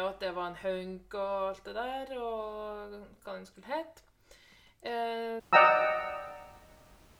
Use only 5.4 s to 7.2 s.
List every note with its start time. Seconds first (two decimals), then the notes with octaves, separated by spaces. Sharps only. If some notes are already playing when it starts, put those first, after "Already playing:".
5.53 D5 D#5 F#5 G5 A#5 E6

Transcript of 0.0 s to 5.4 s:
og at det var en hunk og alt det der, og hva den skulle hete. Eh,